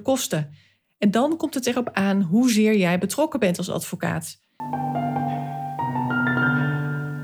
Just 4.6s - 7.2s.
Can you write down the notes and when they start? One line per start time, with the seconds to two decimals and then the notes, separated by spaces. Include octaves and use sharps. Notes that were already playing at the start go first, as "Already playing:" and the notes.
Already playing: D3 A5
4.73 G5
4.95 F5
5.16 G5
5.79 C3 A#5
5.95 A5
6.10 C3 F6
6.27 A6
6.37 F6
6.42 D3 G6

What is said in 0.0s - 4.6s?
kosten. En dan komt het erop aan hoezeer jij betrokken bent als advocaat.